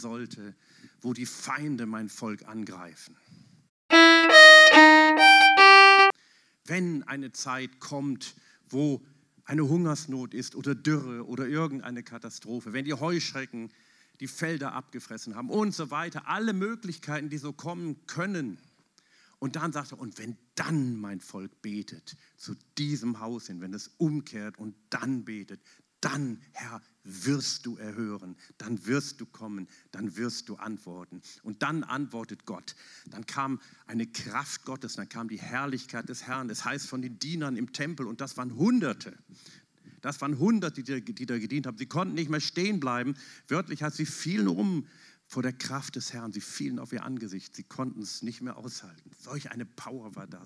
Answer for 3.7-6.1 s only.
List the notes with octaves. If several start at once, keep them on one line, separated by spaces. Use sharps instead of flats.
E4
D#5
D#4
G5
G4